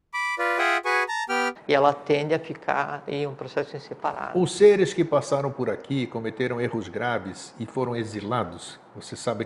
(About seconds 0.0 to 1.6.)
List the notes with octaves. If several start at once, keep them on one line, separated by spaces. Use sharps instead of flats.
B5 D6
F4 B4 D5
F4 G#4 E5 F#5 G5 D#6
F#4 G#4 B4 G#5 C#6
A5 A#5
B3 G4 G5 F6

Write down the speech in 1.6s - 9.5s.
E ela tende a ficar em um processo separado. Os seres que passaram por aqui, cometeram erros graves e foram exilados, você sabe a